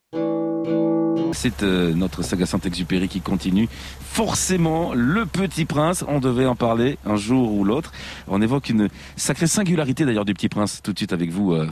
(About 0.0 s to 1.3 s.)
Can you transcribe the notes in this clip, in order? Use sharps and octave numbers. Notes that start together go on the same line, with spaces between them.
E3 A3 D4
E3 A3 D4
C#3 F3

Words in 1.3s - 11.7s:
C'est euh, notre saga Saint-Exupéry qui continue. Forcément, le petit prince, on devait en parler un jour ou l'autre. On évoque une sacrée singularité d'ailleurs du petit prince tout de suite avec vous, euh,